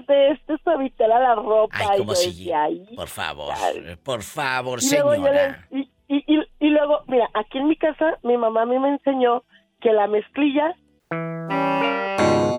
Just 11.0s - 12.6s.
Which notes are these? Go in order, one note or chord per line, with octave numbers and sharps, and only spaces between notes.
E3
G3 C#4
A#4 F5
G#1 C#2 G#2 B2 F4